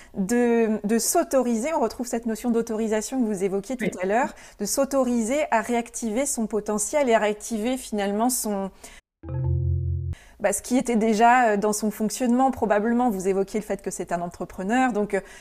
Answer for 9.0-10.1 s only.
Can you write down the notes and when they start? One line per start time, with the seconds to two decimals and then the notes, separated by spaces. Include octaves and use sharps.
9.23 E2
9.29 C3
9.34 F2
9.40 E2
9.45 F2